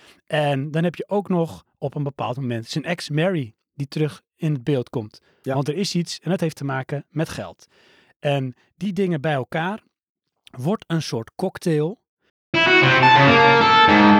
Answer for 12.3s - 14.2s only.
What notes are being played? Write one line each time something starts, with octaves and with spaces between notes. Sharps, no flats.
E4
F#4
C3
A5
C#3
A#3
A4
G#2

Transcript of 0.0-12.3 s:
En dan heb je ook nog op een bepaald moment zijn ex Mary, die terug in het beeld komt. Ja. Want er is iets en dat heeft te maken met geld. En die dingen bij elkaar wordt een soort cocktail.